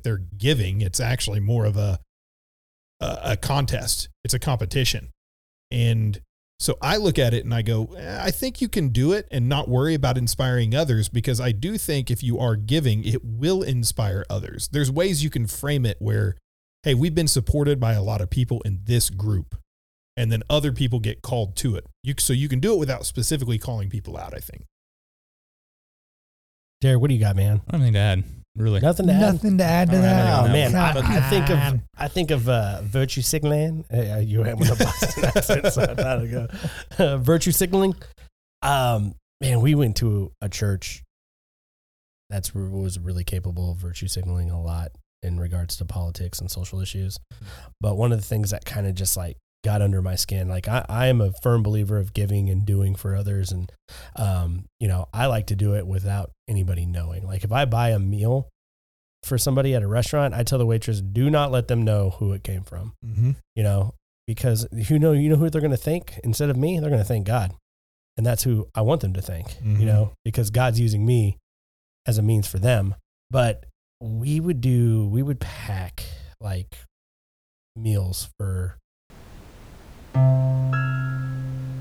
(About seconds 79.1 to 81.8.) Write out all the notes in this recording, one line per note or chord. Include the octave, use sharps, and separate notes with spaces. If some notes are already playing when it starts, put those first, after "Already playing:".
C3
E6 F6 G#6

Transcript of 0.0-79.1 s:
they're giving. It's actually more of a a, a contest. It's a competition, and so I look at it and I go, eh, I think you can do it and not worry about inspiring others because I do think if you are giving, it will inspire others. There's ways you can frame it where, hey, we've been supported by a lot of people in this group, and then other people get called to it. You, so you can do it without specifically calling people out, I think. Derek, what do you got, man? I don't think to add, really. Nothing to add. Nothing to add to All right, that. Oh No, man, I, Come I think on. of I think of uh, virtue signaling. Uh, you went with a Boston accent, so I thought I'd go. Uh, virtue signaling. Um, man, we went to a church that's was really capable of virtue signaling a lot, in regards to politics and social issues. But one of the things that kind of just like got under my skin, like I, I am a firm believer of giving and doing for others. And, um, you know, I like to do it without anybody knowing. Like if I buy a meal for somebody at a restaurant, I tell the waitress, do not let them know who it came from, Mm-hmm. you know, because you know, you know who they're going to think instead of me, they're going to thank God. And that's who I want them to think, Mhm. you know, because God's using me as a means for them. But we would do, we would pack like meals for